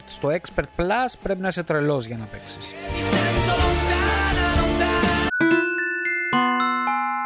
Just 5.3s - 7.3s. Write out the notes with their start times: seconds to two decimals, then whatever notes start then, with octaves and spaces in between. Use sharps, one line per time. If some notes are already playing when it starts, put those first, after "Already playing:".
Already playing: F#6
5.41 E4
5.51 F4 E7
5.78 A6
6.05 C7
6.33 B3 C6
6.60 E6
6.87 G#5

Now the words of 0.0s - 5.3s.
Στο expert plus πρέπει να είσαι τρελός για να παίξεις.